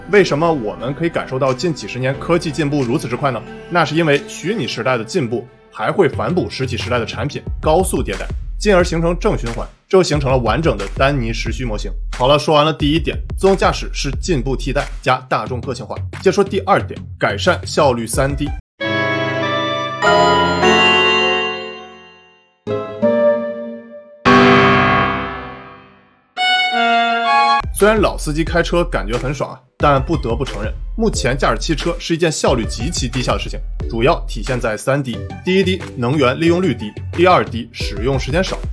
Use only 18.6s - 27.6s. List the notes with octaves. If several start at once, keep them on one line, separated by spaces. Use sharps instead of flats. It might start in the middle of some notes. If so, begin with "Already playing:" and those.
G#2 C3 E4 C#5
D5
F2 C#3 F3 G#4 D#5 F5 B5 A#6
A3 F#4 C5 G#6 A#6 F7
G#4 C5 E5
A#3 D5
G1 C2 B3 G4 C#6 G6
F#5
A#3 F5
G#5 C#6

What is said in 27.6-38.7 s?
虽然老司机开车感觉很爽啊。但不得不承认，目前驾驶汽车是一件效率极其低下的事情，主要体现在三低：第一低，能源利用率低；第二低，使用时间少。